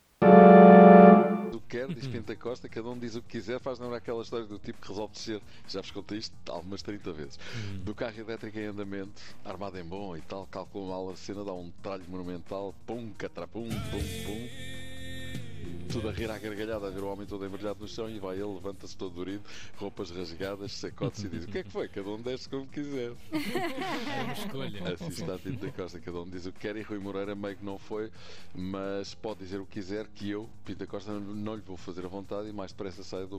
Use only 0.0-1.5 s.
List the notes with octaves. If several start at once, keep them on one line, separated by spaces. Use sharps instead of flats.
F#3 G#3 F4 A4 D5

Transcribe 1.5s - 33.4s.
o que quer, diz Pinta Costa, cada um diz o que quiser, faz lembrar aquela história do tipo que resolve descer, já vos contei isto algumas 30 vezes, do carro elétrico em andamento, armado em bom e tal, calcula mal a cena, dá um tralho monumental, pum, catrapum, pum, pum. Tudo a rir à gargalhada, a ver o homem todo embrulhado no chão e vai ele, levanta-se todo dorido, roupas rasgadas, sacode-se e diz: O que é que foi? Cada um desce como quiser. É uma escolha. Assim está a Pinto da Costa, cada um diz o que quer e Rui Moreira meio que não foi, mas pode dizer o que quiser, que eu, Pinto da Costa, não, não lhe vou fazer a vontade e mais depressa saia do